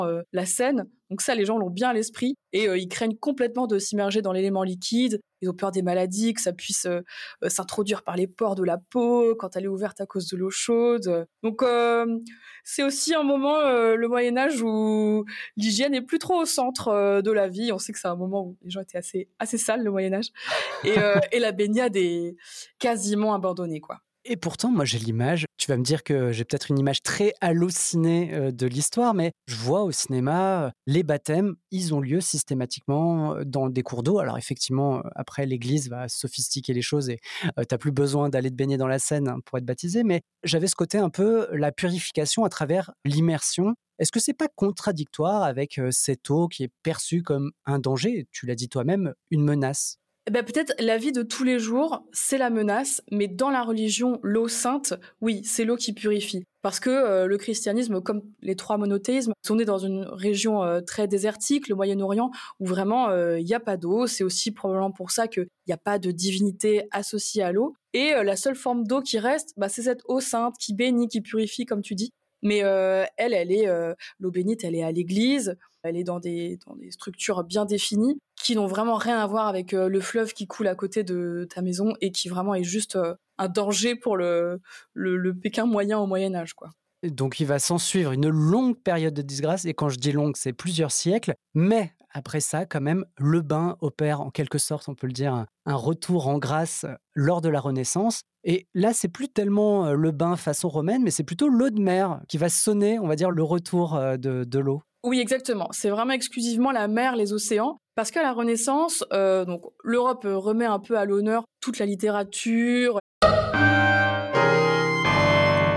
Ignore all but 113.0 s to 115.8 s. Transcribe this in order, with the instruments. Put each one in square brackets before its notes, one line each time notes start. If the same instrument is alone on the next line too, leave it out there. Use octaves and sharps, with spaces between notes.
[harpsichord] D#5
[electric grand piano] G#2 [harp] D4 F#6 [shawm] G5
[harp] C3 E3 [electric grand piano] G#4 A#4 C#5 [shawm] C6
[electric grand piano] G1 [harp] D5 E5 A5 [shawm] C6